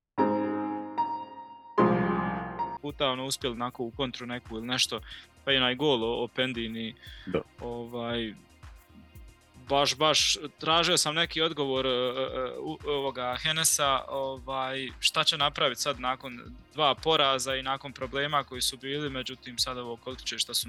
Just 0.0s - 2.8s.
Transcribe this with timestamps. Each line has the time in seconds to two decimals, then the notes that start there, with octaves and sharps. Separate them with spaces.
0.18 G#2 G#3 C4 A#5
0.98 A#5
1.78 C2 A#2 F3 G#3 C6
2.59 A#5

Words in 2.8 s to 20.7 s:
puta ono, uspjeli onako u kontru neku ili nešto, pa i onaj gol o, o Pendini, Da. ovaj, baš, baš, tražio sam neki odgovor e, e, u- ovoga Henesa, ovaj, šta će napraviti sad nakon dva poraza i nakon problema koji su bili, međutim sad ovo koliko će šta su